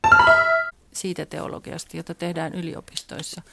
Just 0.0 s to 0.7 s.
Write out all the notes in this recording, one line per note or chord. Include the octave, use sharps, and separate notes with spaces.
A5
F6
B5
E5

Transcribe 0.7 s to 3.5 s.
siitä teologiasta, jota tehdään yliopistoissa.